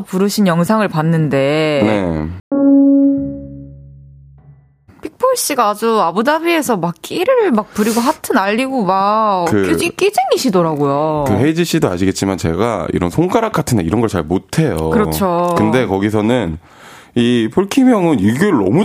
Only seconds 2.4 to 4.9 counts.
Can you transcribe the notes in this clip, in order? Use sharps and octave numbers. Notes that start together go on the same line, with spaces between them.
C#4
C#2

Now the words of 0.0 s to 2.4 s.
부르신 영상을 봤는데 네.